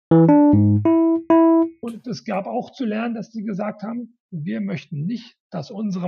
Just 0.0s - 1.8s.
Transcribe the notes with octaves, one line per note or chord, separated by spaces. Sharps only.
E3
D4
G#2
E4
E4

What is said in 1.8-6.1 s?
Und es gab auch zu lernen, dass die gesagt haben, wir möchten nicht, dass unsere